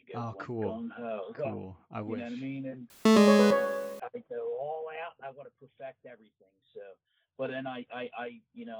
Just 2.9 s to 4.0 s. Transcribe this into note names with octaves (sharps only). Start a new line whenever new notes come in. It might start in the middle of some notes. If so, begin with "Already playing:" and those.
A3
G#3 D5
C#5
B4
C#5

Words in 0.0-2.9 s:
ago. Oh, cool. Gung ho. cool. I You wish. know what I mean? And